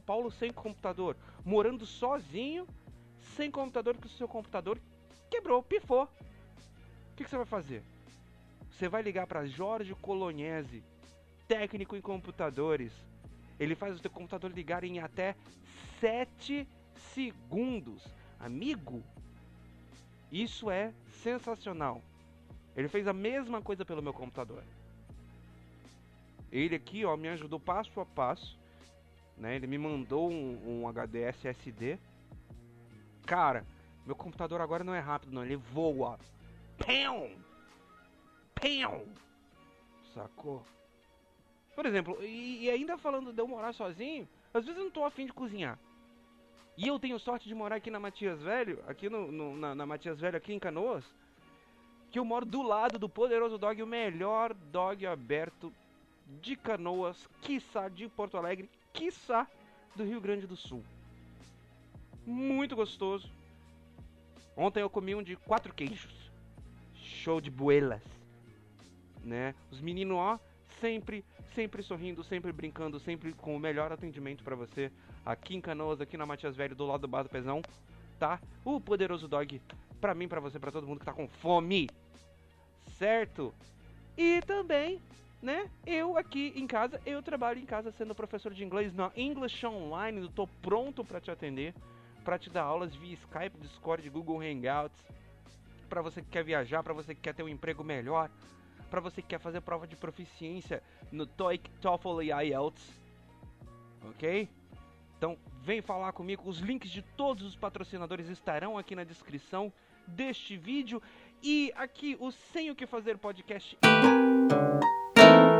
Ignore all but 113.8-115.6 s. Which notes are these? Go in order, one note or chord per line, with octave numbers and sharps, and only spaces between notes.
D#2 A3 G4 B4
C4 A#4 G#5
C#2 D3
A#5
E3 A3 A#3 C4 D#4 A#4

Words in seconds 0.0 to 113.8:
Paulo sem computador, morando sozinho, sem computador, porque o seu computador quebrou, pifou. Que, que você vai fazer? Você vai ligar para Jorge Colognese, técnico em computadores. Ele faz o seu computador ligar em até 7 segundos. Amigo, isso é sensacional. Ele fez a mesma coisa pelo meu computador. Ele aqui, ó, me ajudou passo a passo. Né? Ele me mandou um, um HD SSD. Cara, meu computador agora não é rápido, não. Ele voa. Pão! Pão! Sacou? Por exemplo, e, e, ainda falando de eu morar sozinho, às vezes eu não tô afim de cozinhar. E eu tenho sorte de morar aqui na Matias Velho, aqui no, no na, na, Matias Velho, aqui em Canoas, que eu moro do lado do Poderoso Dog, o melhor dog aberto de Canoas, quiçá de Porto Alegre, quiçá do Rio Grande do Sul. Muito gostoso. Ontem eu comi um de quatro queijos. Show de buelas. Né? Os meninos, ó, sempre, sempre sorrindo, sempre brincando, sempre com o melhor atendimento para você aqui em Canoas, aqui na Matias Velho, do lado do Bar do Pezão, tá? O poderoso dog pra mim, pra você, pra todo mundo que tá com fome, certo? E também, né, eu aqui em casa, eu trabalho em casa sendo professor de inglês na English Online, eu tô pronto para te atender, para te dar aulas via Skype, Discord, Google Hangouts, para você que quer viajar, para você que quer ter um emprego melhor, para você que quer fazer prova de proficiência no TOEIC, TOEFL e IELTS, ok? Então, vem falar comigo. Os links de todos os patrocinadores estarão aqui na descrição deste vídeo. E aqui o Sem o que Fazer podcast